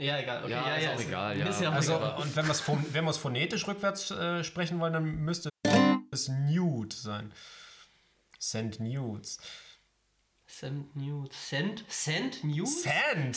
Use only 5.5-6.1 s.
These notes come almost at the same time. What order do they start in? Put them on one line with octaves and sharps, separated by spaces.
D4 D3 G3 A#3 C4